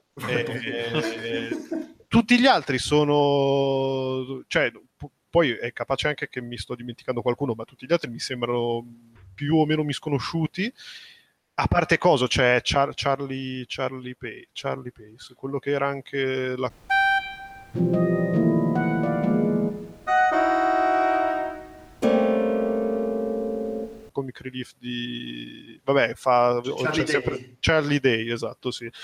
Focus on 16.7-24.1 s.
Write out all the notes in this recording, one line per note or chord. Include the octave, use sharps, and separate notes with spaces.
G5
B2 E3 F3 G3 C4
F3 G3 D#5
D#3 E3 A3 A#3 E4
F#5
D5 F5
F3 G#3 A#3 B3
D#5 F#5
D#4 E4 F#4
G3 A3 A#3 C4 C#4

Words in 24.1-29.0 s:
comic relief di... Vabbè, fa... Charlie, Day. Sempre... Charlie Day, esatto, sì.